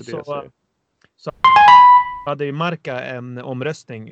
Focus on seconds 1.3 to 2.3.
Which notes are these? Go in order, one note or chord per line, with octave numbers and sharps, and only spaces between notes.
C6
G#5
B5